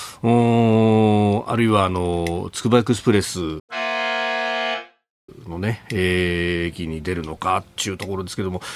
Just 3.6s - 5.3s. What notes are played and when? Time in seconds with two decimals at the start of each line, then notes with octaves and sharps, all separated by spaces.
3.71 A#3 F4 C5 E5 F#5 G#5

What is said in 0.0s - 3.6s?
あるいは、あの、つくばエクスプレス